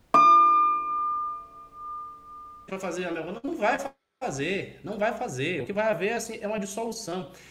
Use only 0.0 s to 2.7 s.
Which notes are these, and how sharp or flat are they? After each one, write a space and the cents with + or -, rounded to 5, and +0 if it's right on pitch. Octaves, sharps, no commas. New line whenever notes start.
D6 +40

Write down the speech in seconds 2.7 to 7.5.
vai fazer a mesma. Não vai fazer, não vai fazer. O que vai haver assim, é uma dissolução.